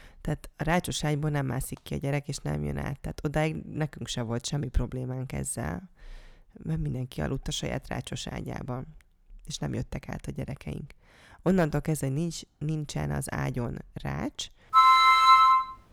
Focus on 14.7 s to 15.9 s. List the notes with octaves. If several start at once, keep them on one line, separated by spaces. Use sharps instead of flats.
C6 E6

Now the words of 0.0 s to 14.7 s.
Tehát a rácsos ágyból nem mászik ki a gyerek, és nem jön át. Tehát odáig nekünk se volt semmi problémánk ezzel, mert mindenki aludt a saját rácsos ágyában, és nem jöttek át a gyerekeink. Onnantól kezdve nincs, nincsen az ágyon rács,